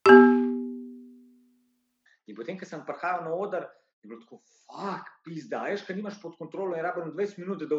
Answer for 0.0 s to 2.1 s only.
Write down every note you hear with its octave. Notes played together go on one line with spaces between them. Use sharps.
B3 G4